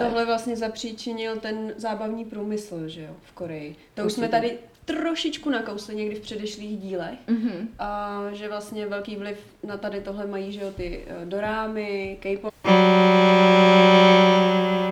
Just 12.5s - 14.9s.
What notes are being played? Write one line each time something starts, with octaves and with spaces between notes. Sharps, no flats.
F#3 G3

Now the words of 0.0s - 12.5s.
Tohle vlastně zapříčinil ten zábavní průmysl, že jo, v Koreji. To už jsme tady trošičku nakousli někdy v předešlých dílech, mm-hmm. a že vlastně velký vliv na tady tohle mají, že jo, ty uh, dorámy, K-pop,